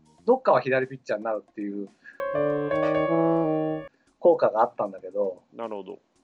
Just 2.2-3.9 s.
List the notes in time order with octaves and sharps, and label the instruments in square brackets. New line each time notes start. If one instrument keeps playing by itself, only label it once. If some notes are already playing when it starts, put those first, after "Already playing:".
Already playing: [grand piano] C5 C#5
[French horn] D3 [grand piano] D5
[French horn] D#3 [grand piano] C#5
[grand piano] D5
C#5
[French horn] E3
D#3